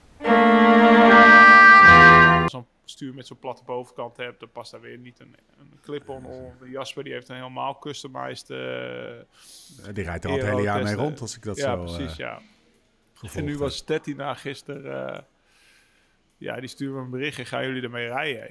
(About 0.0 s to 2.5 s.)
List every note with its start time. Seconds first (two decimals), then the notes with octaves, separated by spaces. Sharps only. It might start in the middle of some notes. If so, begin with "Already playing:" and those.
0.22 A3 A#3 D4
1.09 G4
1.81 E2 F4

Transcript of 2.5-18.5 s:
zo'n stuur met zo'n platte bovenkant hebt, dan past daar weer niet een, een clip-on. De Jasper die heeft een helemaal customized eh, Die rijdt er al het hele jaar mee rond, als ik dat ja, zo precies, eh, ja. gevolgd En nu was Tettina gisteren, eh, ja, die stuurde me een berichtje, gaan jullie ermee rijden?